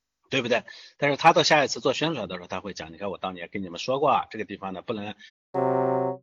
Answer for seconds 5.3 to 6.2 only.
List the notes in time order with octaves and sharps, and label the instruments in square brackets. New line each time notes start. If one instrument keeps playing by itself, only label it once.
[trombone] C3 [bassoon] F#3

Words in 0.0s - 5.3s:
对不对？但是他到下一次做宣传的时候，他会讲，你看我当年跟你们说过啊，这个地方呢不能